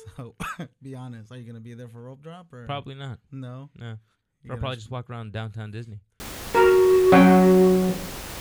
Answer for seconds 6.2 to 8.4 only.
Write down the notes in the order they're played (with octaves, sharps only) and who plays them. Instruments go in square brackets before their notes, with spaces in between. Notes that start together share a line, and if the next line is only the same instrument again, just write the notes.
[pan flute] F#4 [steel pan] A#4
[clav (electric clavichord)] F#3 [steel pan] C#4 F#5 G5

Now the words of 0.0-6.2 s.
So, be honest. Are you gonna be there for rope drop or Probably not. no? No. You're I'll gonna- probably just walk around downtown Disney.